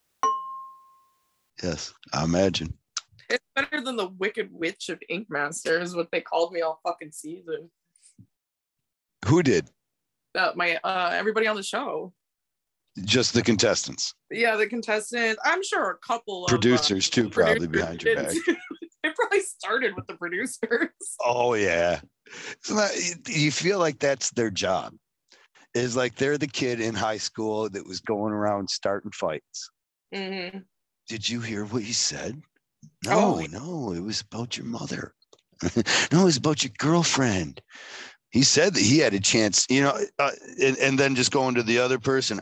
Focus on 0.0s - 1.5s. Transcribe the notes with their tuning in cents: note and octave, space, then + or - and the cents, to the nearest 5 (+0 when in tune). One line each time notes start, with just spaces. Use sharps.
C6 +30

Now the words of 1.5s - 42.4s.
Yes, I imagine. It's better than the Wicked Witch of Ink Master, is what they called me all fucking season. Who did? Uh, my uh, everybody on the show. Just the contestants. Yeah, the contestants. I'm sure a couple producers of, uh, too, probably behind your back. it probably started with the producers. Oh yeah, not, you feel like that's their job. Is like they're the kid in high school that was going around starting fights. Mm-hmm. Did you hear what he said? No, oh. no, it was about your mother. no, it was about your girlfriend. He said that he had a chance, you know, uh, and, and, then just going to the other person.